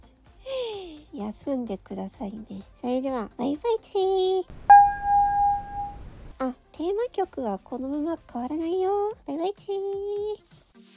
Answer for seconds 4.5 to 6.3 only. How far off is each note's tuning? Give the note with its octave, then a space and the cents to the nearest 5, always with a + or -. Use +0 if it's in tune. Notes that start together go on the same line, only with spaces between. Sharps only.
G#5 -40